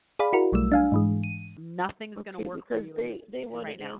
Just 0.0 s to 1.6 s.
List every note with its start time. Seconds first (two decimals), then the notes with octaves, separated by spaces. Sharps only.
0.19 G#4 D5 F5 B5
0.33 E4 F#4 A#4
0.52 B1 F#3 G3 A3 E6
0.72 D4 F5 G#5
0.92 G#2 E3 G#3
1.24 D#7